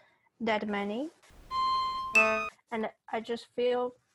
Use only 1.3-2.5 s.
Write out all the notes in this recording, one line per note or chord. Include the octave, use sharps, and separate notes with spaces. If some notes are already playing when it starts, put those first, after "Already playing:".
C6
A3 D#6 E7